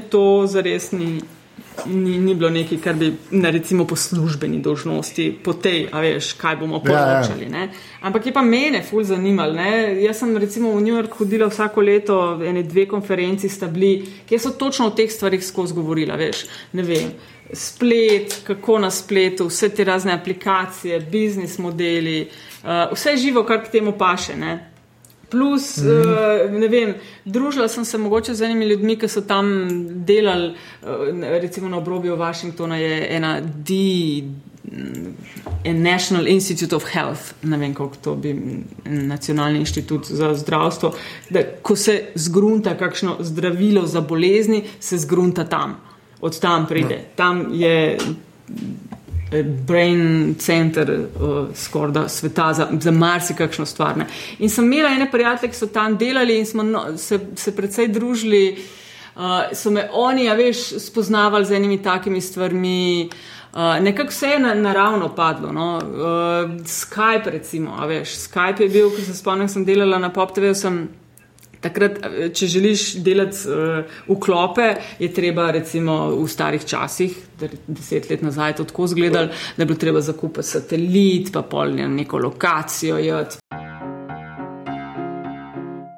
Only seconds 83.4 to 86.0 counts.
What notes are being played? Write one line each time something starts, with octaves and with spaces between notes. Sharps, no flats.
D#2
C#3 F#3
D#2
C#3 F#3
C#2 F5
C#3 F3
C#2
C#3 F3